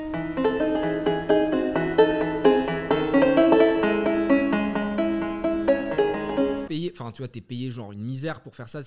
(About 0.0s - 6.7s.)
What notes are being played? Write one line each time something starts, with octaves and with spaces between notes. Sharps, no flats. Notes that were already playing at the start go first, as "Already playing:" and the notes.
Already playing: D#4
E3
C4
A4
D#4
G#4
E3
E3 G#4
D#4 G#4
C4 F#4
E3 F#4
D#4 A4
E3
C4 G#4
E3
D#3 A4
C#4
C5
E4
A4
E4
G#3
E4
C#4
G#3
G#3
E4
G#3
E4
C#4 C#5
D#3
G#4
G#3
G#4
C#4